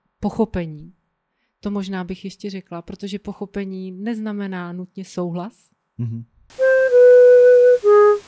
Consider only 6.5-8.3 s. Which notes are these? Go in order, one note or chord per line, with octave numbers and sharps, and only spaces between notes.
C5
B4
G#4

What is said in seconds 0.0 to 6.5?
pochopení. To možná bych ještě řekla, protože pochopení neznamená nutně souhlas, Mhm.